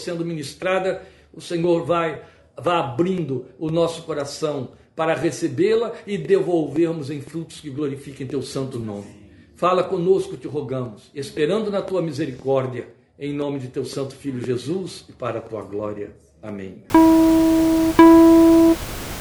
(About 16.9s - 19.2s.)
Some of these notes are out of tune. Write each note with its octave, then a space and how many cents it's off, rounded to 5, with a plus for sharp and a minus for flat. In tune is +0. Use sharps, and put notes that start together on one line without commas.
E4 -30
E4 +0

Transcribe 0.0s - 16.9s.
sendo ministrada, o Senhor vai, vai abrindo o nosso coração para recebê-la e devolvermos em frutos que glorifiquem teu santo nome. Fala conosco, te rogamos, esperando na tua misericórdia, em nome de teu santo filho Jesus e para a tua glória. Amém.